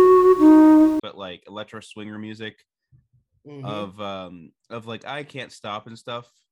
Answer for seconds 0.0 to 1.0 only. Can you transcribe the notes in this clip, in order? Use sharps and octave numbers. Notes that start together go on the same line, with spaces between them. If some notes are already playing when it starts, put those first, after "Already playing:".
Already playing: F#4
D#4